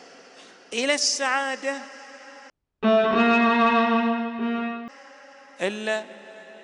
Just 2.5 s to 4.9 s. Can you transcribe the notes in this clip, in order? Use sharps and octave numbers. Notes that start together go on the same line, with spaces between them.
A3
A#3
A#3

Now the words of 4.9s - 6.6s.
إلا